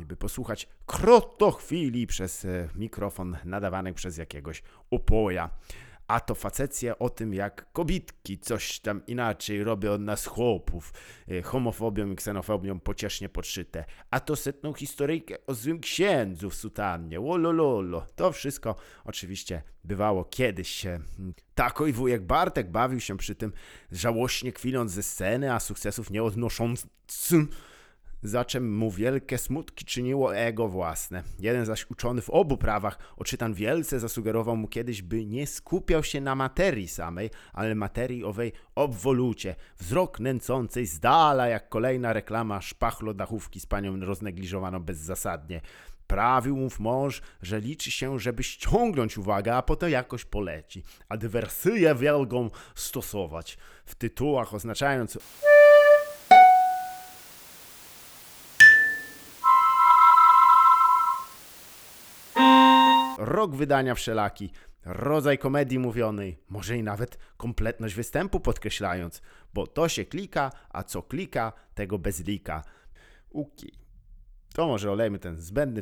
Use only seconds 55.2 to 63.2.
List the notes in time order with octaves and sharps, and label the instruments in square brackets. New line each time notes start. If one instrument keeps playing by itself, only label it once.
[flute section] D5
[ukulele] F#5
[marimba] A6
[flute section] B5 C6 E6
[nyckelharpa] C4 [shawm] A#5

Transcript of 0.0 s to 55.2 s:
by posłuchać krotochwili przez e, mikrofon nadawany przez jakiegoś upoja a to facecje o tym, jak kobitki coś tam inaczej robią od nas chłopów, e, homofobią i ksenofobią pociesznie podszyte, a to setną historyjkę o złym księdzu w sutannie, łolololo. To wszystko oczywiście bywało kiedyś. Tako i wujek Bartek bawił się przy tym, żałośnie kwiląc ze sceny, a sukcesów nie odnosząc za czym mu wielkie smutki czyniło ego własne. Jeden zaś uczony w obu prawach, oczytan wielce, zasugerował mu kiedyś, by nie skupiał się na materii samej, ale materii owej obwolucie, wzrok nęcącej z dala jak kolejna reklama szpachlo dachówki z panią roznegliżowaną bezzasadnie. Prawił mów mąż, że liczy się, żeby ściągnąć uwagę, a potem jakoś poleci. A dywersyję stosować. W tytułach oznaczając